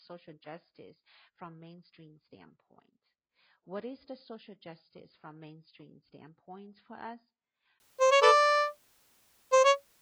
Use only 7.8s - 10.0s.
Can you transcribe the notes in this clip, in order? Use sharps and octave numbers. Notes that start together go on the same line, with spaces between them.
C5
C#5
A4 B4 D5
C5
C#5